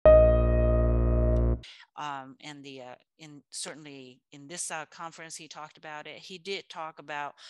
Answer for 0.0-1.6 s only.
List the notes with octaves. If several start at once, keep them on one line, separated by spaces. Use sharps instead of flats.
A#1 D#5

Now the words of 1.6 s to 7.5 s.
Um, and the uh, in certainly in this uh, conference, he talked about it. He did talk about